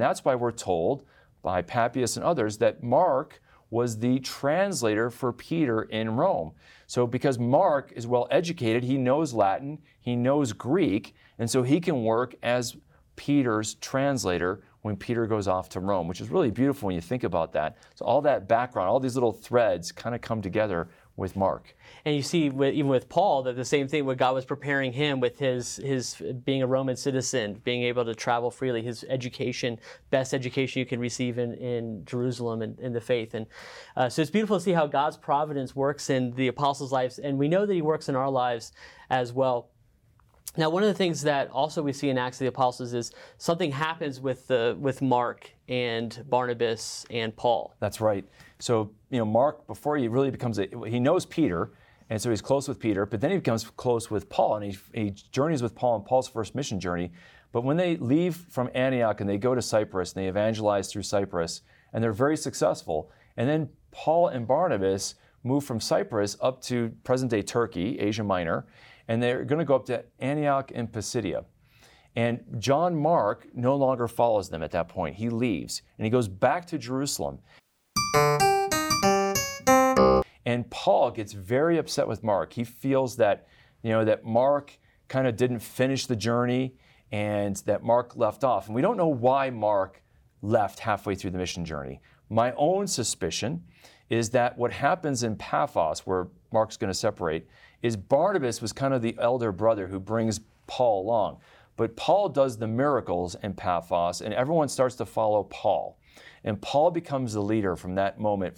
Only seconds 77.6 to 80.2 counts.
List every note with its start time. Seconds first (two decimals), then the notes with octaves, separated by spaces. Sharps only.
77.97 D6
78.14 D3
78.40 G4
78.72 D#4
78.91 D6
79.03 G3
79.35 C#5
79.67 C4
79.97 C2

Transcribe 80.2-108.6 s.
And Paul gets very upset with Mark. He feels that, you know, that Mark kind of didn't finish the journey and that Mark left off. And we don't know why Mark left halfway through the mission journey. My own suspicion is that what happens in Paphos, where Mark's going to separate, is Barnabas was kind of the elder brother who brings Paul along. But Paul does the miracles in Paphos, and everyone starts to follow Paul. And Paul becomes the leader from that moment,